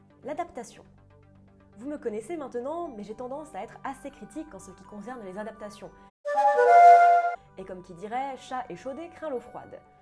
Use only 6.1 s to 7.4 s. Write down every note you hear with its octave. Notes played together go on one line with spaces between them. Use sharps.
D5
G#5
D5
B4
F5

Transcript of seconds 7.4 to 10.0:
et comme qui dirait, chat échaudé craint l'eau froide.